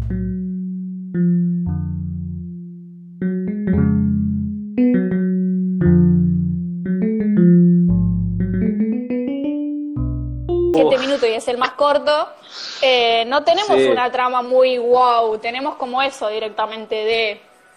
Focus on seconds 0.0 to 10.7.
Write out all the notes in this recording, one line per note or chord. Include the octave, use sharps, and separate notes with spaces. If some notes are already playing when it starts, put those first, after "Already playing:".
Already playing: B1 A2
F#3
F3
F2 D3
F#3
G#3
F#3
F2 C#3 G#3
B3
F#3
F#3
F2 D3 F3
F#3
A3
G#3
F3
A1 G#2
F#3
F#3
A3
G#3
A3
B3
B3
C#4
D4
B1 B2
F4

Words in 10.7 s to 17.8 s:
siete minutos y es el más corto, eh, no tenemos Sí. una trama muy wow, tenemos como eso directamente de